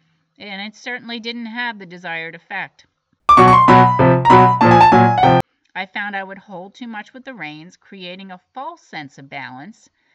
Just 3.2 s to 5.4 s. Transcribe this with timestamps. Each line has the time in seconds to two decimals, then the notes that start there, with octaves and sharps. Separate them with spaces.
3.29 D6
3.37 B2 F#3 C#6
3.48 C#6
3.53 C6
3.68 B2 F#3 B5
3.99 C3 F3
4.25 A#5
4.30 B2 F#3 B5
4.61 A#2 F3 A5
4.71 G#5
4.81 A5
4.92 A#2 F#3 G#5
5.18 F#5
5.23 C3 F3 G5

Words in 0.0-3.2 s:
and it certainly didn't have the desired effect.